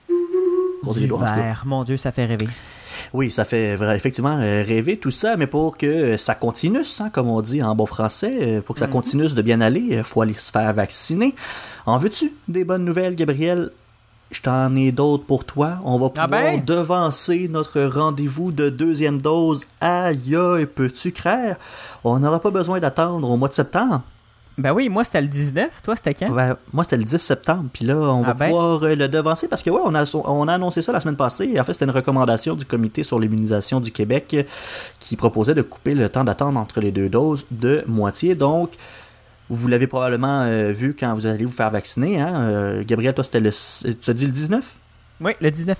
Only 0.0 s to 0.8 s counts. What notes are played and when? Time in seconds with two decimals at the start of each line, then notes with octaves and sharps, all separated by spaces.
0.09 F4
0.32 F#4
0.45 F4
0.53 F#4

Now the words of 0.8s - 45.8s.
croiser les doigts. Mon Dieu, ça fait rêver. Oui, ça fait effectivement euh, rêver tout ça, mais pour que euh, ça continue, hein, comme on dit en bon français, euh, pour que ça continue de bien aller, il faut aller se faire vacciner. En veux-tu des bonnes nouvelles, Gabriel? Je t'en ai d'autres pour toi. On va Ah pouvoir ben? devancer notre rendez-vous de deuxième dose. Aïe, aïe, peux-tu craire? On n'aura pas besoin d'attendre au mois de septembre. Ben oui, moi c'était le 19, toi c'était quand? Ben, moi, c'était le 10 septembre. Puis là, on Ah va ben? pouvoir euh, le devancer parce que, ouais, on a, on a annoncé ça la semaine passée. En fait, c'était une recommandation du Comité sur l'immunisation du Québec euh, qui proposait de couper le temps d'attente entre les deux doses de moitié. Donc, vous l'avez probablement euh, vu quand vous allez vous faire vacciner. Hein? Euh, Gabriel, toi, c'était le. Tu as dit le 19 Oui, le 19